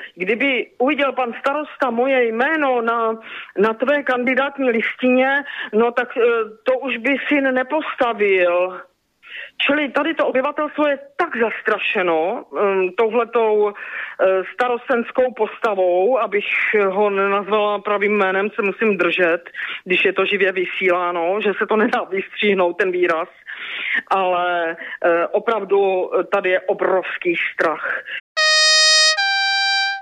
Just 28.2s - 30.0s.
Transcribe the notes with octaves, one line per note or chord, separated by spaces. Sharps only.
D#5
G5